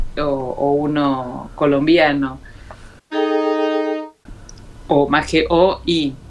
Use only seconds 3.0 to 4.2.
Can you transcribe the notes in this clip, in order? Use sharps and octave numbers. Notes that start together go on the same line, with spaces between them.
D#4 G#4 A4 G5